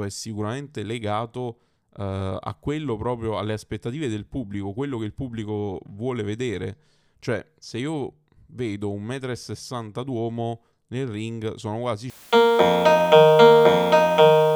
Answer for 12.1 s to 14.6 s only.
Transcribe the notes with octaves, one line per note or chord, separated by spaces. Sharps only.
A#3
F2
D#4
D#3
A#3
F2
D#4
D#3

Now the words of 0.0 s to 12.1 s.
è sicuramente legato uh, a quello proprio alle aspettative del pubblico, quello che il pubblico vuole vedere. Cioè, se io vedo un 1,60 m d'uomo nel ring sono quasi